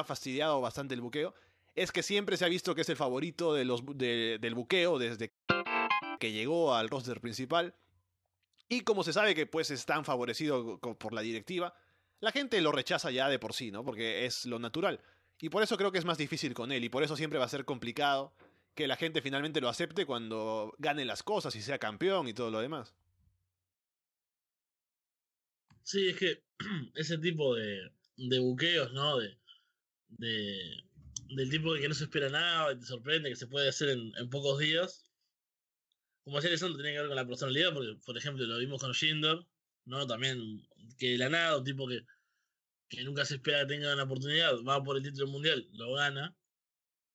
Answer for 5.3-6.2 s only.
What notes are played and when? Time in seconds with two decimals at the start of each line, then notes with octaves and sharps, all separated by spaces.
5.50 G3 F4 G4 C5 F6
5.66 A#3 E4 G4 A4 C5
5.90 G#5 C6
6.02 D4 E4 G5